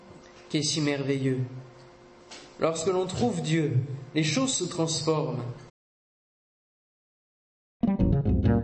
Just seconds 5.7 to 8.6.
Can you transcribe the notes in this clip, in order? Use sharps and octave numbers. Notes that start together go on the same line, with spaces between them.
G3 A#3
D#1 A1 F#3
C#3
B1 F2 G#2
C#2 F#2 A#2 G3